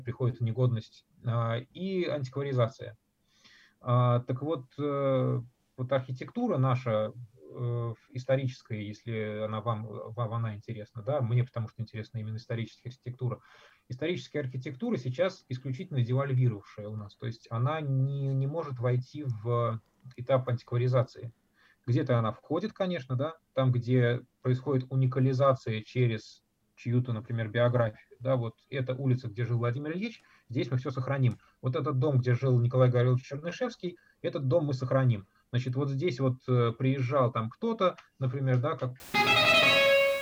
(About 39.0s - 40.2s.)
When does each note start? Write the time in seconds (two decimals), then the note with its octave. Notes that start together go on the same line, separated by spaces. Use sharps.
39.15 G#4
39.27 E5
39.36 D#5
39.45 E5
39.54 D#5
39.63 C#5